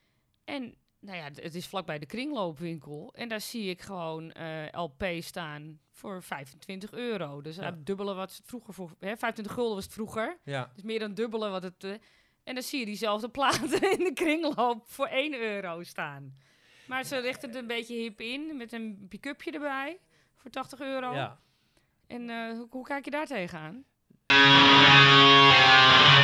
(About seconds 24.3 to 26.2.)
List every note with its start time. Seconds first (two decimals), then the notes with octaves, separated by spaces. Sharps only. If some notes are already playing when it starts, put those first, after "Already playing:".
Already playing: C#3
24.54 E3
24.64 D#3
24.76 D3
24.86 C#3
25.51 C3
25.90 D#3
25.98 D3
26.07 C#3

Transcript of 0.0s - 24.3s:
En nou ja, het is vlakbij de kringloopwinkel. En daar zie ik gewoon uh, LP staan voor 25 euro. Dus ja. dubbele wat het vroeger voor... Hè, 25 gulden was het vroeger. Ja. Dus meer dan dubbele wat het... Uh, en dan zie je diezelfde platen in de kringloop voor 1 euro staan. Maar ze richten het een beetje hip in met een pick-upje erbij voor 80 euro. Ja. En uh, hoe, hoe, kijk je daar tegenaan?